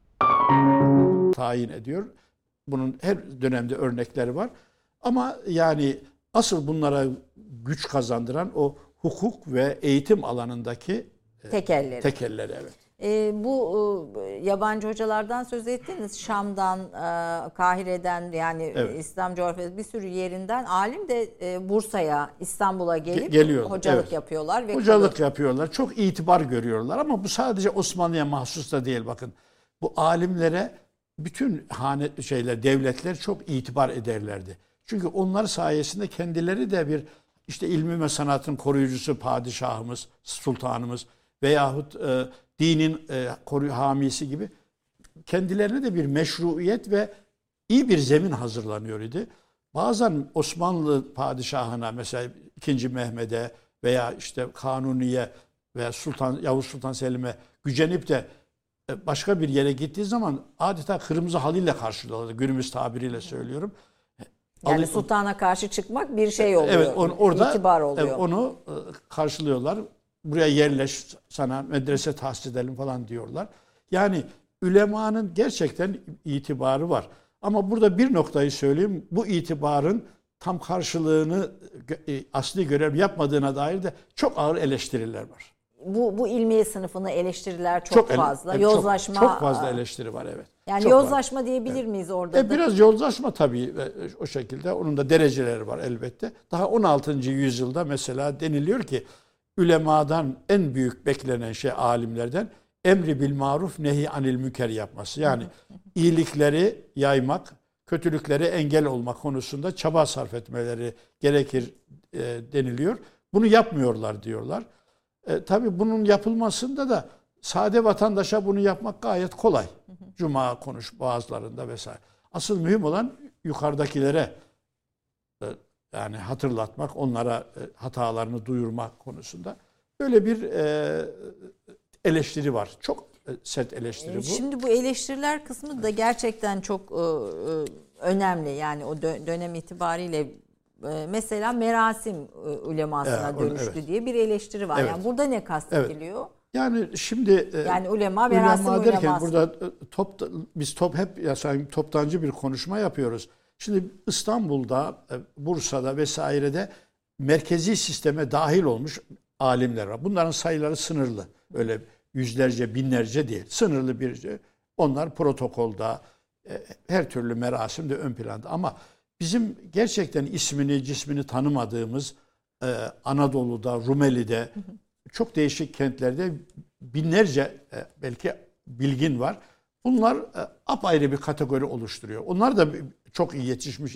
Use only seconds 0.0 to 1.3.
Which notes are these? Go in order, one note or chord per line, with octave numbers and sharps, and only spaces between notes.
D6
C#6
B5
C#3 A#5
C#4
C#3
F#3
F#3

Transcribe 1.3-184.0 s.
tayin ediyor. Bunun her dönemde örnekleri var. Ama yani asıl bunlara güç kazandıran o hukuk ve eğitim alanındaki Tekelleri. tekelleri evet. E, bu e, yabancı hocalardan söz ettiniz. Şam'dan, e, Kahire'den yani Evet. İslam coğrafyası bir sürü yerinden alim de e, Bursa'ya, İstanbul'a gelip Ge- hocalık evet. yapıyorlar ve Hocalık yapıyorlar. Çok itibar görüyorlar ama bu sadece Osmanlı'ya mahsus da değil bakın. Bu alimlere bütün hane şeyler, devletler çok itibar ederlerdi. Çünkü onlar sayesinde kendileri de bir işte ilmi ve sanatın koruyucusu padişahımız, sultanımız veyahut e, dinin e, koruyu hamisi gibi kendilerine de bir meşruiyet ve iyi bir zemin hazırlanıyor idi. Bazen Osmanlı padişahına mesela 2. Mehmet'e veya işte Kanuni'ye veya Sultan Yavuz Sultan Selim'e gücenip de e, başka bir yere gittiği zaman adeta kırmızı halıyla karşılıyorlardı. Günümüz tabiriyle söylüyorum. Yani Alı- sultana karşı çıkmak bir şey oluyor. Evet onu, orada itibar oluyor. evet, onu e, karşılıyorlar. Buraya yerleş sana medrese tahsis edelim falan diyorlar. Yani ülemanın gerçekten itibarı var. Ama burada bir noktayı söyleyeyim. Bu itibarın tam karşılığını e, asli görev yapmadığına dair de çok ağır eleştiriler var. bu bu ilmiye sınıfını eleştiriler çok, ele- fazla. evet, çok- yozlaşma. Çok, fazla eleştiri var evet. Yani Çok var. yozlaşma diyebilir miyiz orada E, da? biraz yozlaşma tabii e, o şekilde. Onun da dereceleri var elbette. Daha 16. yüzyılda mesela deniliyor ki ülemadan en büyük beklenen şey alimlerden emri bil maruf nehi anil münker yapması. Yani iyilikleri yaymak, kötülükleri engel olmak konusunda çaba sarf etmeleri gerekir e, deniliyor. Bunu yapmıyorlar diyorlar. E, tabii bunun yapılmasında da sade vatandaşa bunu yapmak gayet kolay. Cuma konuş bazılarında vesaire. Asıl mühim olan yukarıdakilere yani hatırlatmak, onlara e, hatalarını duyurmak konusunda böyle bir e, eleştiri var. Çok e, sert eleştiri bu. Şimdi bu eleştiriler kısmı da gerçekten çok önemli. Yani o dö- dönem itibariyle mesela merasim ulemasına Evet, dönüştü evet. diye bir eleştiri var. Evet. Yani burada ne kastediliyor? Yani şimdi Yani ulema, merasim ulema derken uleması. burada top biz top hep ya sanki toptancı bir konuşma yapıyoruz. Şimdi İstanbul'da, e, Bursa'da vesairede merkezi sisteme dahil olmuş alimler var. Bunların sayıları sınırlı. Öyle yüzlerce, binlerce değil. Sınırlı bir. Onlar protokolda, e, her türlü merasimde ön planda. Ama bizim gerçekten ismini, cismini tanımadığımız e, Anadolu'da, Rumeli'de, çok değişik kentlerde binlerce belki bilgin var. Bunlar e, apayrı bir kategori oluşturuyor. Onlar da çok iyi yetişmiş